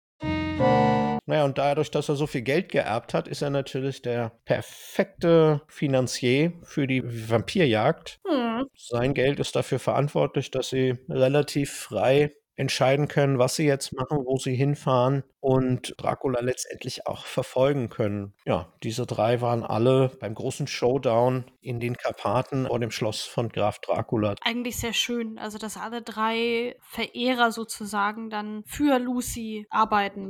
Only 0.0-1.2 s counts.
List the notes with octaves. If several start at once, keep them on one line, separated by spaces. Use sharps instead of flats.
C2 F2 D#4
D2 B2 B3 D4 A#4 C5 F#5 B5